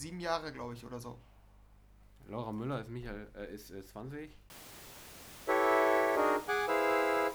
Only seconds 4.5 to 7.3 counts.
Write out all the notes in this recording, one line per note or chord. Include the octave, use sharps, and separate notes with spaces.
E4 G4 A4 B4 C#5 E5
D4 D#4 F#4 G#4 A#4 D#5
G#4 F#5 G#5 D6 F#6
E4 G#4 B4 C5 F5 E6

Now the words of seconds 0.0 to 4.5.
Sieben Jahre, glaube ich, oder so. Laura Müller ist, Michael, äh, ist äh, 20